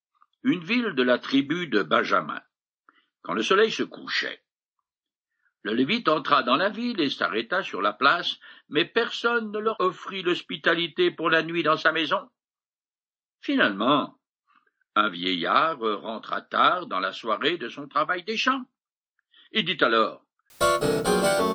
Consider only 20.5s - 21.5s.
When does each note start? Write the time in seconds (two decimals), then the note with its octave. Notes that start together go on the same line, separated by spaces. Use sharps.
20.61 F4 B4 C#5 D5 E5 F5
20.81 C2 A#2 D3 E3 D#5
21.05 A#1 F#3 B3 F4 G#4 G5
21.22 D4 E4 F4 G4 B4 F#5
21.38 F#2 A3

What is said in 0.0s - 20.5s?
une ville de la tribu de Benjamin, quand le soleil se couchait. Le Lévite entra dans la ville et s'arrêta sur la place, mais personne ne leur offrit l'hospitalité pour la nuit dans sa maison. Finalement, un vieillard rentra tard dans la soirée de son travail des champs. Il dit alors,